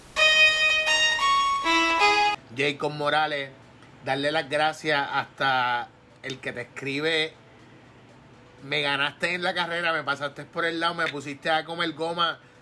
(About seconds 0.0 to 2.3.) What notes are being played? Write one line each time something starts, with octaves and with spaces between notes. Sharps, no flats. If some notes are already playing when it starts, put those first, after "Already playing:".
D#5
A#5
C#6
E4
G#4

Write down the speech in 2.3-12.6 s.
Jacob Morales, darle las gracias hasta el que te escribe, me ganaste en la carrera, me pasaste por el lado, me pusiste a comer goma